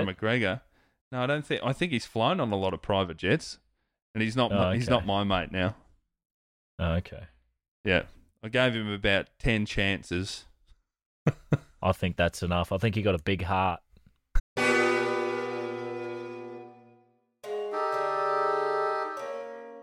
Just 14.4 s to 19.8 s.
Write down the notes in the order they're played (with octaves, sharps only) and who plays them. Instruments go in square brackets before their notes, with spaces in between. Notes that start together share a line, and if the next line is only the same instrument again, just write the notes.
[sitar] A#2 B3 G4
[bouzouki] G#3 F#4 F5
[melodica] D#4 G4 A4
[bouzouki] D3 G#4
A#3 C#4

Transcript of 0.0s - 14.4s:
Conor McGregor? No, I don't think. I think he's flown on a lot of private jets, and he's not. Oh, my, He's not my mate now. Oh, okay. Yeah, I gave him about ten chances. I think that's enough. I think he got a big heart.